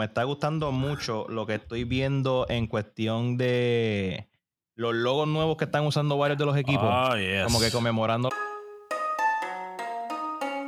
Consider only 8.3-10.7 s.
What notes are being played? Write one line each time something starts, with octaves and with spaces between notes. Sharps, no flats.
G#4
D#5
A5
F#3
A#3
D#4
C#4